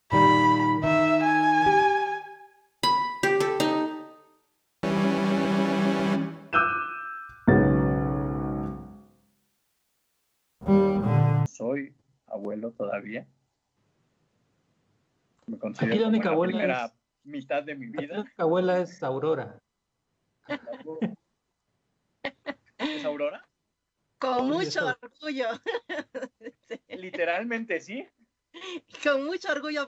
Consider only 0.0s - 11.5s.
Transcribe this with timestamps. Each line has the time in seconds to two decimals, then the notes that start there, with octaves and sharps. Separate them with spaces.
0.12 A#2 D#3 G3 B5
0.84 D#3 E5
1.23 G#5
1.66 G4
2.83 B5
3.23 G4
3.40 A4
3.60 D#4
4.83 E3 G3 C#4
6.53 D6 E6 F#6 G6 D#7 E7
7.48 B1 G#2 C#3 B3 F#4 A6
10.63 D#2 G3
11.02 A#2 D3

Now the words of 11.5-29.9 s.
soy abuelo todavía, Me considero Aquí la como primera es- mitad de mi Aquí La vida. única abuela es Aurora. ¿Es Aurora? Con mucho orgullo, Literalmente sí. con mucho orgullo